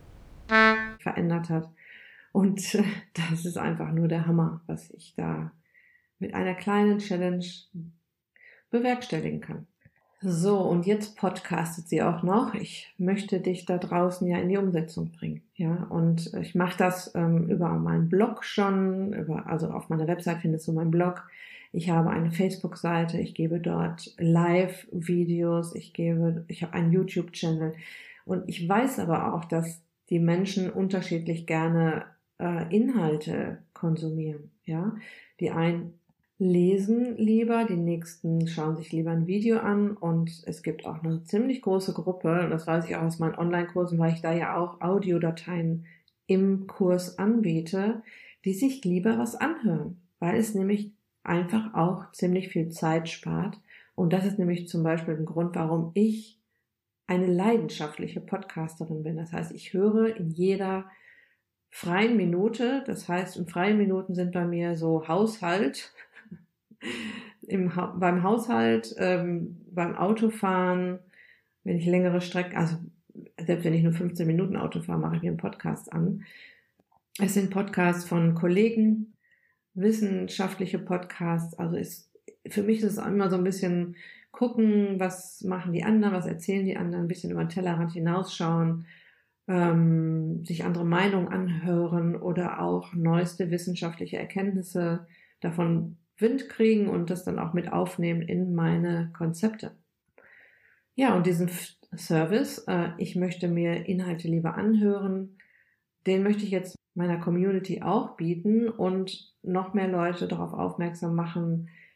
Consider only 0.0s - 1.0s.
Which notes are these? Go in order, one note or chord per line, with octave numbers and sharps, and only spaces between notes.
A3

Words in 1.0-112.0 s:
verändert hat. Und äh, das ist einfach nur der Hammer, was ich da mit einer kleinen Challenge bewerkstelligen kann. So, und jetzt podcastet sie auch noch. Ich möchte dich da draußen ja in die Umsetzung bringen. Ja, und ich mache das ähm, über meinen Blog schon, über, also auf meiner Website findest du meinen Blog. Ich habe eine Facebook-Seite, ich gebe dort Live-Videos, ich gebe, ich habe einen YouTube-Channel. Und ich weiß aber auch, dass die Menschen unterschiedlich gerne äh, Inhalte konsumieren. Ja, die einen lesen lieber, die nächsten schauen sich lieber ein Video an und es gibt auch eine ziemlich große Gruppe, das weiß ich auch aus meinen Online-Kursen, weil ich da ja auch Audiodateien im Kurs anbiete, die sich lieber was anhören, weil es nämlich einfach auch ziemlich viel Zeit spart. Und das ist nämlich zum Beispiel ein Grund, warum ich eine leidenschaftliche Podcasterin bin. Das heißt, ich höre in jeder freien Minute. Das heißt, in freien Minuten sind bei mir so Haushalt, im beim Haushalt, ähm, beim Autofahren, wenn ich längere Strecken, also selbst wenn ich nur 15 Minuten Auto fahre, mache ich mir einen Podcast an. Es sind Podcasts von Kollegen, wissenschaftliche Podcasts. Also ist, für mich ist es immer so ein bisschen gucken, was machen die anderen, was erzählen die anderen, ein bisschen über den Tellerrand hinausschauen, ähm, sich andere Meinungen anhören oder auch neueste wissenschaftliche Erkenntnisse davon Wind kriegen und das dann auch mit aufnehmen in meine Konzepte. Ja, und diesen Service, äh, ich möchte mir Inhalte lieber anhören, den möchte ich jetzt meiner Community auch bieten und noch mehr Leute darauf aufmerksam machen,